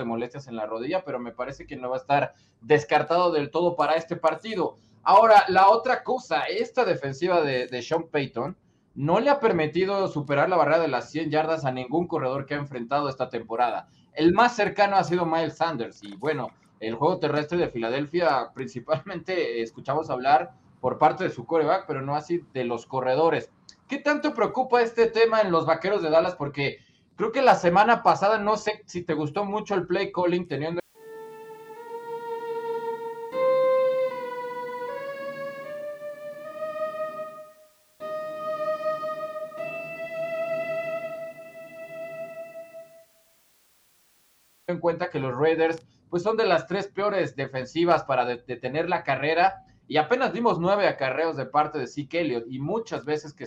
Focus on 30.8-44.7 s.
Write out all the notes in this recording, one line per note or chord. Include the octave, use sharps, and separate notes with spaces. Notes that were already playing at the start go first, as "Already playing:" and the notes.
A4
A#4
C5
B4
C#5
D5
D#5
D#5
E5
E5